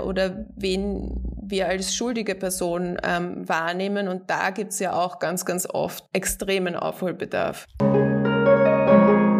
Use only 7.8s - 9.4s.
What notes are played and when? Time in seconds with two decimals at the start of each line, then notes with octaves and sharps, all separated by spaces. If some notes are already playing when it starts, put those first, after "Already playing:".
Already playing: D#2 C#3 G#3 D#4
7.94 G#4
8.25 A#4
8.46 C#5
8.57 C#5
8.65 D#5
8.87 F2 D#3 G#3 C#5
9.07 G#4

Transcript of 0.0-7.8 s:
oder wen wir als schuldige Person ähm, wahrnehmen. Und da gibt's ja auch ganz, ganz oft extremen Aufholbedarf.